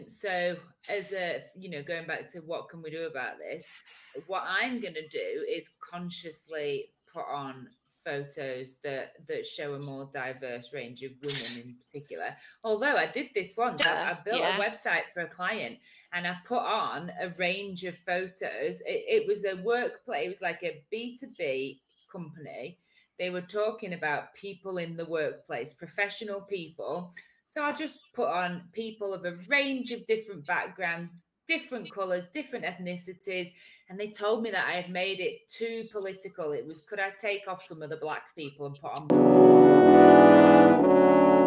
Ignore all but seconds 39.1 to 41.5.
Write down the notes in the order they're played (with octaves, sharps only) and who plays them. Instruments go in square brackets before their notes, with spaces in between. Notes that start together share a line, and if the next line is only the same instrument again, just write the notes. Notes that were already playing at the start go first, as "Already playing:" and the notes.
Already playing: [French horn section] E2 C#3 F#3 B3 D4
F#4
G#2 E3 B3 D4
D2 D3 F#3 C#4